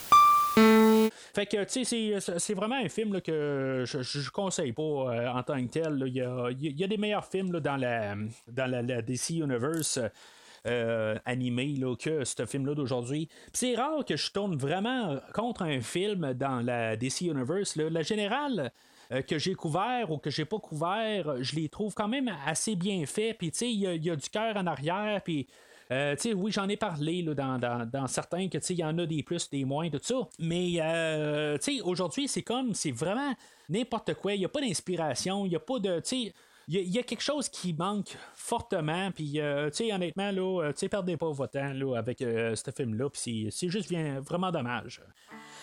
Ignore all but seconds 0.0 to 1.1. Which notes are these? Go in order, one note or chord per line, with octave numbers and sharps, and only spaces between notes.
D6
A3